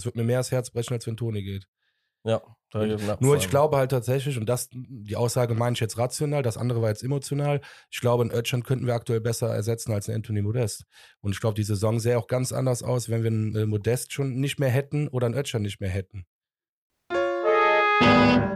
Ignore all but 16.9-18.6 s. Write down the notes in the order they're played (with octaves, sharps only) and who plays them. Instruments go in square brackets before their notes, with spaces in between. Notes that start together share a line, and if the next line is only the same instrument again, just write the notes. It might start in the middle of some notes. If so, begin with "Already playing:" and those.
[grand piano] F4 C#5
[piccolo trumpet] G#4 [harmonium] A4 D#5
[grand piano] D1 G#1 G#6 [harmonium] G3 [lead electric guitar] B3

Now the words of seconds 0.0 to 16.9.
Das wird mir mehr das Herz brechen, als wenn Toni geht. Ja. Nur ich glaube halt tatsächlich, und das, die Aussage meine ich jetzt rational, das andere war jetzt emotional. Ich glaube, einen Ötschan könnten wir aktuell besser ersetzen als einen Anthony Modest. Und ich glaube, die Saison sähe auch ganz anders aus, wenn wir einen äh, Modest schon nicht mehr hätten oder einen Ötschan nicht mehr hätten.